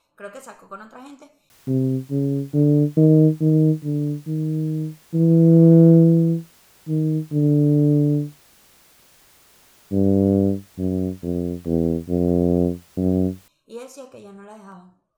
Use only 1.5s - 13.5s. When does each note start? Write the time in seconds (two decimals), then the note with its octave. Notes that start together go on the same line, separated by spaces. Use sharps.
1.67 C3
2.10 C#3
2.54 D3
2.97 D#3
3.41 D#3
3.84 D3
4.27 D#3
5.14 E3
6.88 D#3
7.32 D3
9.92 G2
10.78 F#2
11.23 F2
11.66 E2
12.09 F2
12.97 F#2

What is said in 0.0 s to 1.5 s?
creo que sacó con otra gente.